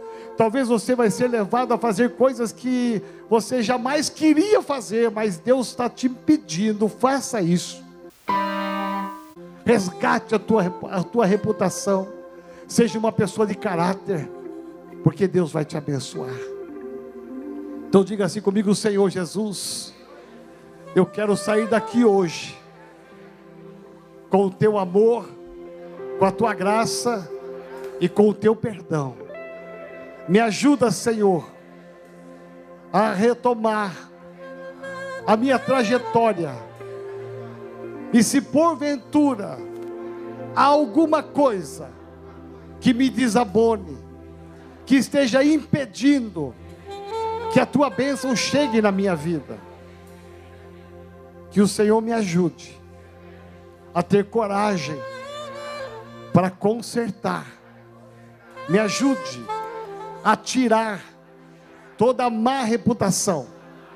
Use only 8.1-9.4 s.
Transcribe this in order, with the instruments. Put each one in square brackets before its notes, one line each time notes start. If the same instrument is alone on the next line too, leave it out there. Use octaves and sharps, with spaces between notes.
[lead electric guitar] G3 [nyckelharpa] D#4 D5 [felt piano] B5